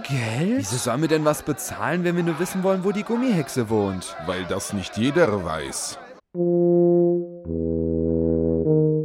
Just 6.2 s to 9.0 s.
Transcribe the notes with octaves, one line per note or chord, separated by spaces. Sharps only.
F3
E2
D#3